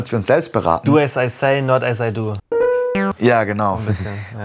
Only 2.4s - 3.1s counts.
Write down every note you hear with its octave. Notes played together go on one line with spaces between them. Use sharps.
A#4
B4
G3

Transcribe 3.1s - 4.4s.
Ja, genau. Bisschen, ja.